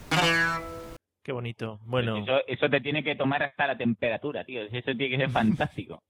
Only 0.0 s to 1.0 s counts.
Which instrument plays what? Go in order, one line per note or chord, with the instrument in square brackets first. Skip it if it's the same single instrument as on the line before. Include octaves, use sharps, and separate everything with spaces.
[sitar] D#3
F3
E3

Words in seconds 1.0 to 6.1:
Qué bonito. Bueno, Eso, eso te tiene que tomar hasta la temperatura, tío. Eso tiene que ser fantástico.